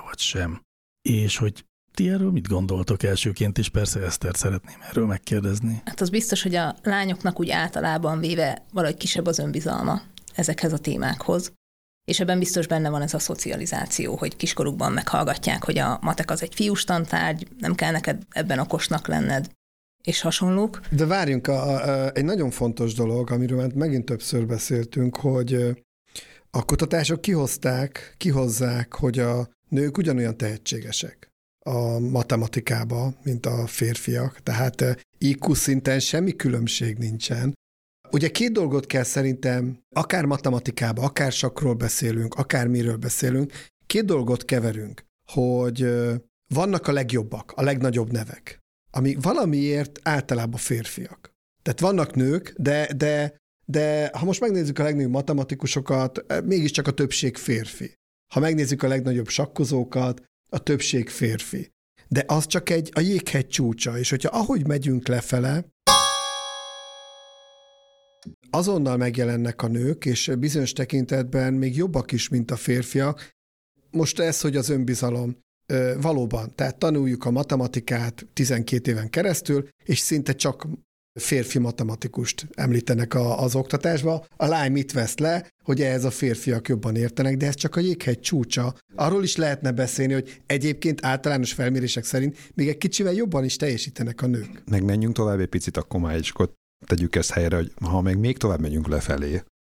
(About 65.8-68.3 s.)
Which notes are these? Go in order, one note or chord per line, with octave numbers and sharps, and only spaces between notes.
C#5 G5 G#5 C6 D6 D#6